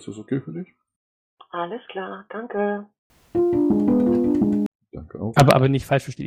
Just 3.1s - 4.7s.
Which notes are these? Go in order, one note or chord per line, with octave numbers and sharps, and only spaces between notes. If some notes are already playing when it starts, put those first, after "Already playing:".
F4
D4
G#3
B3
F4
D4
G#3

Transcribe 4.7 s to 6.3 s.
Danke auch. Aber, aber nicht falsch verstehen.